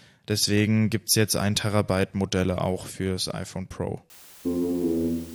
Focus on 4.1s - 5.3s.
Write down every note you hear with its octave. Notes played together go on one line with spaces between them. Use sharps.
F2
F2
E2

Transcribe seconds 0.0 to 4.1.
Deswegen gibt's jetzt ein Terabyte Modelle auch fürs iPhone Pro.